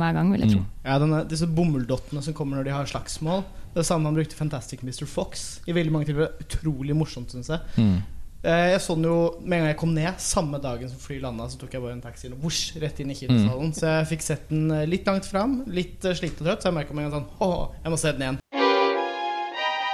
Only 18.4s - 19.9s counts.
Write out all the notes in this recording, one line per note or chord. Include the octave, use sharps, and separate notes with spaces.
C#4 F4 G4 A#4 B4
F4 G#5
D#5 G5 A#5 B5